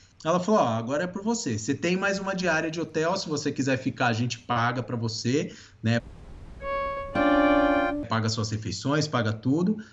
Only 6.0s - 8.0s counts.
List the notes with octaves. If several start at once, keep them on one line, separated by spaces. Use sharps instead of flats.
C#5
C#4 D4 F4 D5 G5